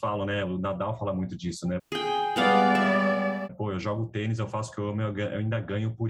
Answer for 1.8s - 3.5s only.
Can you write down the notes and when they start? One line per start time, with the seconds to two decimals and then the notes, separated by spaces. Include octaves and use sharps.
1.92 G#4 G5
2.36 G3 G#3 B3 D5 F5
2.75 E5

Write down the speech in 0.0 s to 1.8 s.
falam, né? O Nadal fala muito disso, né?